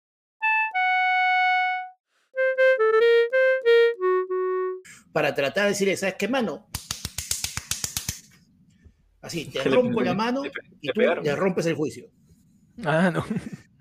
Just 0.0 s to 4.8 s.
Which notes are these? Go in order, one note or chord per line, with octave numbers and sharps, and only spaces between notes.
A5
F#5
C5
C5
A4
A4
A#4
C5
A#4
F#4
F#4